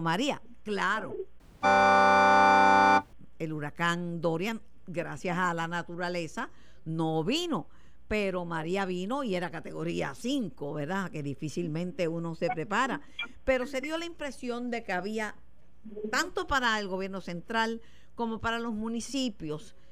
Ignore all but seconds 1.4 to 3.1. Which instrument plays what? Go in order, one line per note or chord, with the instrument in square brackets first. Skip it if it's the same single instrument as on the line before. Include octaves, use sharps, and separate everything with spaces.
[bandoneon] G2 C4 D4 D6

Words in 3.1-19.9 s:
el huracán Dorian, gracias a la naturaleza, no vino, pero María vino y era categoría 5, ¿verdad? Que difícilmente uno se prepara. Pero se dio la impresión de que había, tanto para el gobierno central como para los municipios